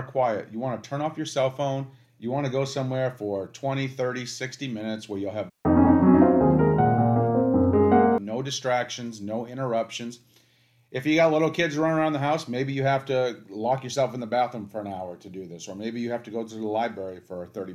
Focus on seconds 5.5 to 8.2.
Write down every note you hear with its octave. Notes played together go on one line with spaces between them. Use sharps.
F2 D#4
C#4
F2 D#4
F#3 C#4
D#4
C4 F4
D#2 G#4
G#3 A#4
A#2 F#5
A#2
A#3
C4
F#2
G#3
A#3 F#5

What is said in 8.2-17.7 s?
no distractions, no interruptions. If you got little kids running around the house, maybe you have to lock yourself in the bathroom for an hour to do this, or maybe you have to go to the library for 30